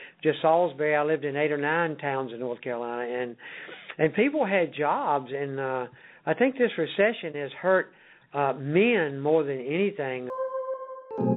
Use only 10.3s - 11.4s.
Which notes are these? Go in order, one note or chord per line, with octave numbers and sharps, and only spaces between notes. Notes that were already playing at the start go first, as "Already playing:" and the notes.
Already playing: C5
A4
B2 F#3 A3 C4 G#4